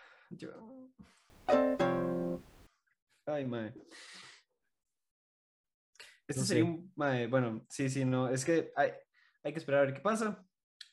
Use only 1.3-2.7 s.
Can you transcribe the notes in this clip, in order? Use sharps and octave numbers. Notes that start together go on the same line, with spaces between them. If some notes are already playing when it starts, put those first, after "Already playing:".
C4 A4 D5 D#5 F#5
C2 F3 C4 F4 C#5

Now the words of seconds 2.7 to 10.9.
Ay, mae. Este No sería sé. un... mae, bueno, sí, sí, no. Es que hay, hay que esperar a ver qué pasa.